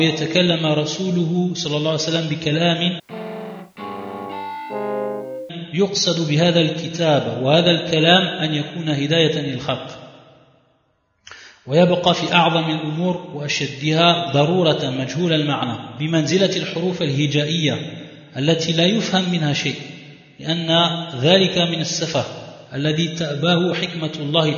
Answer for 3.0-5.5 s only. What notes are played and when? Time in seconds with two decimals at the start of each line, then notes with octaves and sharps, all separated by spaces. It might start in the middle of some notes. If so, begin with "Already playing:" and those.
3.10 F3 G3 A3
3.78 G2 A#2 G#3 G#5 C#6
4.30 D#4 A5
4.71 C3 G#3 C5